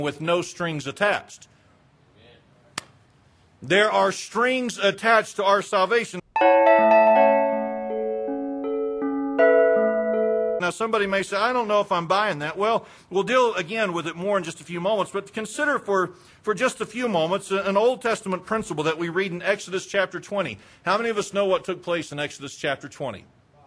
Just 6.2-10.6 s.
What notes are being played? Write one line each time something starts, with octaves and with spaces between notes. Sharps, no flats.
A5
E4 C#5 F#5
E5 A5
A3
E5 A5
A5
C#4 C#5 F#5
A3
A4
C#4
A4
C#4
A4 B4 E5
A3
A4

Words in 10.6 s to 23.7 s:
Now, somebody may say, I don't know if I'm buying that. Well, we'll deal again with it more in just a few moments, but consider for, for just a few moments uh, an Old Testament principle that we read in Exodus chapter 20. How many of us know what took place in Exodus chapter 20?